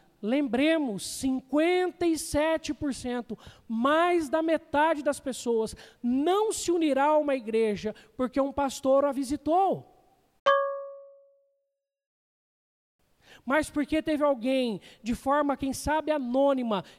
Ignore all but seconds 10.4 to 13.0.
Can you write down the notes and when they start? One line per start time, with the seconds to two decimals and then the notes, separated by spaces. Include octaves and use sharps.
10.46 C#5 C#6 D6 G#6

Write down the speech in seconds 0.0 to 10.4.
lembremos, 57%, mais da metade das pessoas, não se unirá a uma igreja porque um pastor a visitou